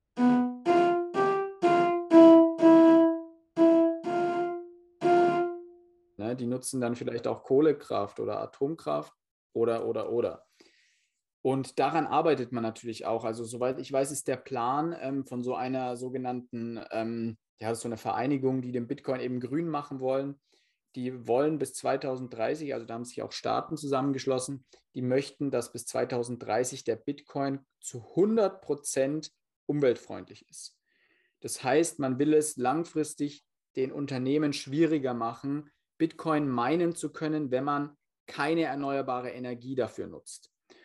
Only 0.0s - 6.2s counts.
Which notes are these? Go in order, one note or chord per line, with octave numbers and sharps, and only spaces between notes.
B3
F4
G4
F4
E4
E4
E4
F4
F4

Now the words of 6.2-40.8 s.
Ne? Die nutzen dann vielleicht auch Kohlekraft oder Atomkraft oder, oder, oder. Und daran arbeitet man natürlich auch. Also, soweit ich weiß, ist der Plan ähm, von so einer sogenannten, ähm, ja, so eine Vereinigung, die den Bitcoin eben grün machen wollen, die wollen bis 2030, also da haben sich auch Staaten zusammengeschlossen, die möchten, dass bis 2030 der Bitcoin zu 100 Prozent umweltfreundlich ist. Das heißt, man will es langfristig den Unternehmen schwieriger machen, Bitcoin meinen zu können, wenn man keine erneuerbare Energie dafür nutzt.